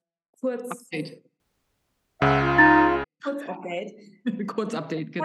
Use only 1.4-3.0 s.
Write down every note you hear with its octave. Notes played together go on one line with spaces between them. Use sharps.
C#2 C#3 E5 F#5
F4
D#4 A6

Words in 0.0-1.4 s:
Kurz Update.